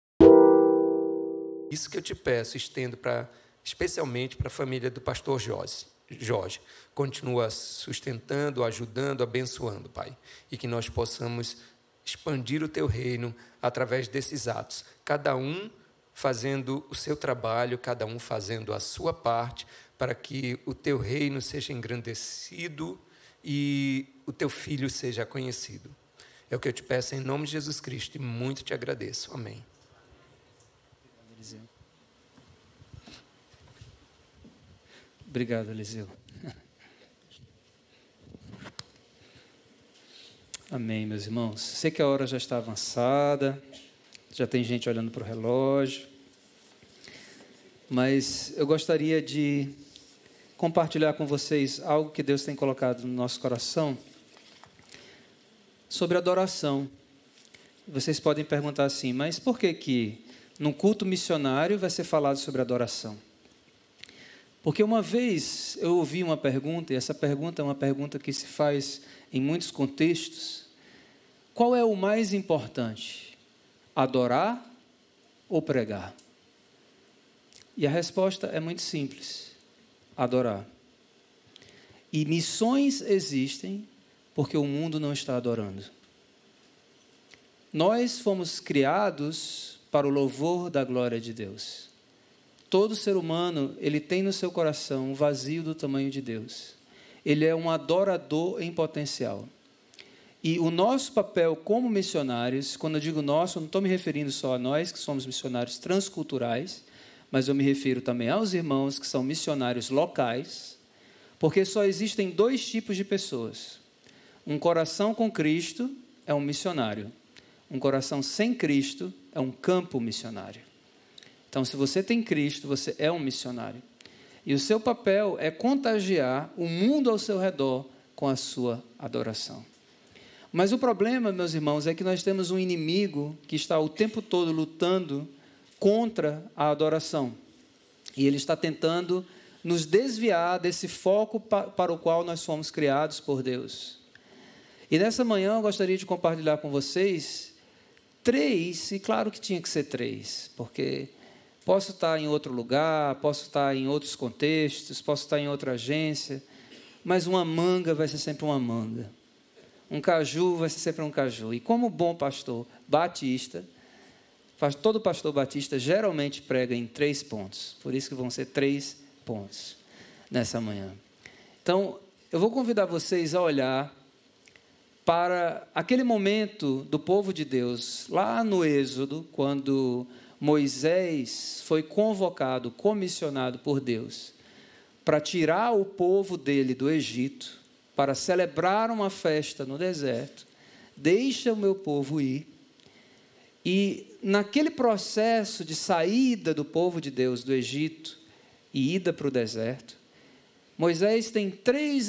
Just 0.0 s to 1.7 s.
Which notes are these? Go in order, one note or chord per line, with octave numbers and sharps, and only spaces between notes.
E4 G4 A#4 B4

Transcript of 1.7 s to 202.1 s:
isso que eu te peço, estendo para especialmente para a família do pastor Jorge. Jorge. Continua sustentando, ajudando, abençoando, Pai. E que nós possamos expandir o teu reino através desses atos. Cada um fazendo o seu trabalho, cada um fazendo a sua parte, para que o teu reino seja engrandecido e o teu filho seja conhecido. É o que eu te peço em nome de Jesus Cristo e muito te agradeço. Amém. Obrigado, Eliseu. Amém, meus irmãos. Sei que a hora já está avançada, já tem gente olhando para o relógio, mas eu gostaria de compartilhar com vocês algo que Deus tem colocado no nosso coração sobre adoração. Vocês podem perguntar assim, mas por que que num culto missionário vai ser falado sobre adoração? Porque uma vez eu ouvi uma pergunta, e essa pergunta é uma pergunta que se faz em muitos contextos: qual é o mais importante? Adorar ou pregar? E a resposta é muito simples: adorar. E missões existem porque o mundo não está adorando. Nós fomos criados para o louvor da glória de Deus. Todo ser humano, ele tem no seu coração um vazio do tamanho de Deus. Ele é um adorador em potencial. E o nosso papel como missionários, quando eu digo nosso, eu não estou me referindo só a nós que somos missionários transculturais, mas eu me refiro também aos irmãos que são missionários locais, porque só existem dois tipos de pessoas. Um coração com Cristo é um missionário. Um coração sem Cristo é um campo missionário. Então, se você tem Cristo, você é um missionário. E o seu papel é contagiar o mundo ao seu redor com a sua adoração. Mas o problema, meus irmãos, é que nós temos um inimigo que está o tempo todo lutando contra a adoração. E ele está tentando nos desviar desse foco para o qual nós fomos criados por Deus. E nessa manhã eu gostaria de compartilhar com vocês três, e claro que tinha que ser três, porque Posso estar em outro lugar, posso estar em outros contextos, posso estar em outra agência, mas uma manga vai ser sempre uma manga. Um caju vai ser sempre um caju. E como bom pastor batista, todo pastor batista geralmente prega em três pontos. Por isso que vão ser três pontos nessa manhã. Então, eu vou convidar vocês a olhar para aquele momento do povo de Deus, lá no Êxodo, quando Moisés foi convocado, comissionado por Deus, para tirar o povo dele do Egito, para celebrar uma festa no deserto. Deixa o meu povo ir. E naquele processo de saída do povo de Deus do Egito e ida para o deserto, Moisés tem três